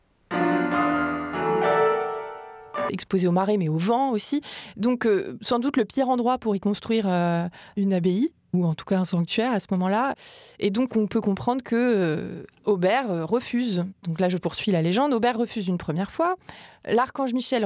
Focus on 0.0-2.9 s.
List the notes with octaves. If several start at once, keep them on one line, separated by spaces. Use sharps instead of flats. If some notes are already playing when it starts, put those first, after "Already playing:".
F3 F#3 B3 D4 F4
E2 D4 F5 C6 D#6 F6
E3 F#3 A3
A4 A#4 D5 E5 F#5 G5
B1 D5 D6